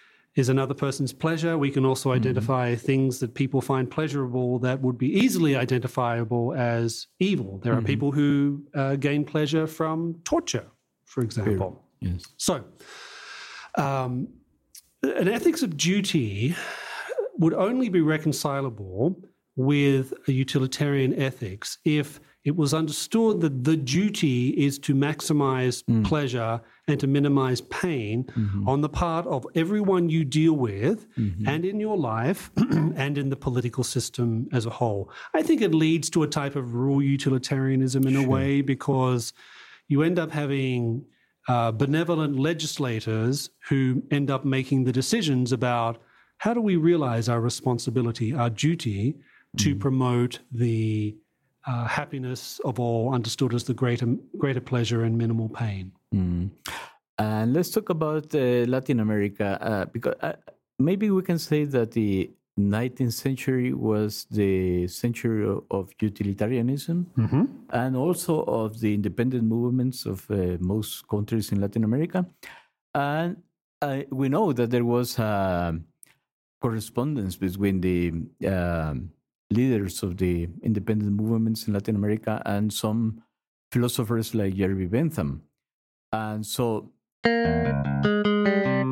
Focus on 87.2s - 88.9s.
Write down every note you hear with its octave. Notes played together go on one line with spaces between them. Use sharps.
A#3
E2
C#2
C#2
G#3
G#3
G3
C3